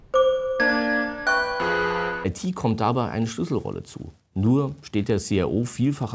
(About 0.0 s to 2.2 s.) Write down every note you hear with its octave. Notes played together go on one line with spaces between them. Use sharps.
C5 D6
A#3 D4 G#6
B4 E5 G5 C#6 F#6
F2 F3 G#4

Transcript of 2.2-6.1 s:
IT kommt dabei eine Schlüsselrolle zu. Nur steht der CIO vielfach